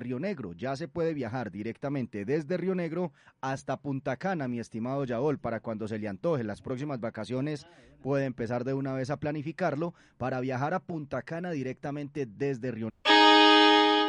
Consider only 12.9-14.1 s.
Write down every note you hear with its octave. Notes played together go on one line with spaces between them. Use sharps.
D#4 G#4